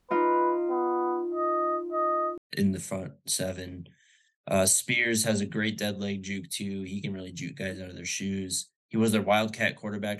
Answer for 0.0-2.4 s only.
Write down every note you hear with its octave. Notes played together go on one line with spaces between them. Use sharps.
D#4 F4 B4
B3
D#5
D#5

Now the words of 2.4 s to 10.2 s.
in the front seven. Uh, Spears has a great dead leg juke too. He can really juke guys out of their shoes. He was their wildcat quarterback.